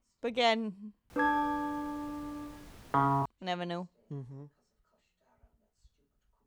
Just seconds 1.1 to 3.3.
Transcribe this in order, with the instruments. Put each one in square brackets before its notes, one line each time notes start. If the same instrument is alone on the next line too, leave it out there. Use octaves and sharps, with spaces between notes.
[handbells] D4 D6 G#6 [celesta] B4 A5
[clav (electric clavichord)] C#3 [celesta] C#6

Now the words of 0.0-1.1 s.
But again,